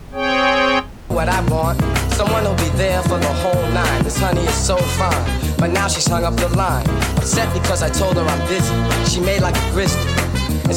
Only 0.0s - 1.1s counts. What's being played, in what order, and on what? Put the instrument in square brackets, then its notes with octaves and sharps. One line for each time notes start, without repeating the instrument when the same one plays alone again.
[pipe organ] C4 G#4 C#5 G5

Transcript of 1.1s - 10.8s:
what I want. Someone who'll be there for the whole nine. This honey is so fine. But now she's hung up the line. Upset because I told her I'm busy. She made like a grizzly and